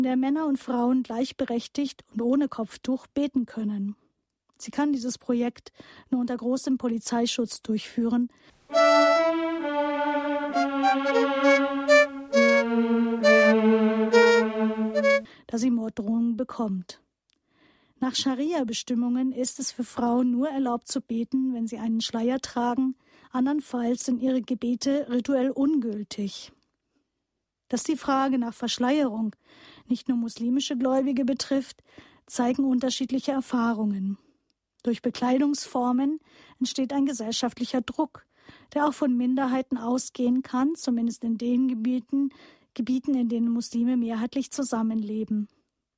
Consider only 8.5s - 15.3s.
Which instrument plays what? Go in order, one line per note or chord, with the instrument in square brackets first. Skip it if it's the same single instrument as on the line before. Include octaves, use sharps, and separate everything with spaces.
[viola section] D4 [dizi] E5
[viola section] E4
D4
[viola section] C#4 [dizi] F5
[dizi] G5
C#5
A#4
C#5
D5
[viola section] A#3 [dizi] C#5
[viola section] A3 [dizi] D5
[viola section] A3 [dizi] A#4
[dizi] D5
C#5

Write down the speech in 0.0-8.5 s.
der Männer und Frauen gleichberechtigt und ohne Kopftuch beten können. Sie kann dieses Projekt nur unter großem Polizeischutz durchführen,